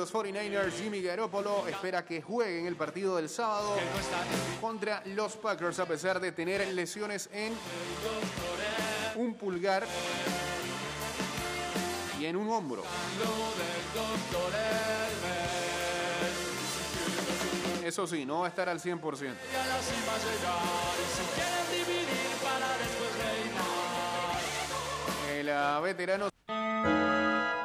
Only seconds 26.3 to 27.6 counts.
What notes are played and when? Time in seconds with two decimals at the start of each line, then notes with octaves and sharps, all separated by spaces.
26.49 A3 D#6
26.84 D#4 B4 C#5 F5 G#5 B5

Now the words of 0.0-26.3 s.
los 49ers, Jimmy Garoppolo, espera que juegue en el partido del sábado que contra los Packers a pesar de tener lesiones en un pulgar y en un hombro. Eso sí, no va a estar al 100%. Veterano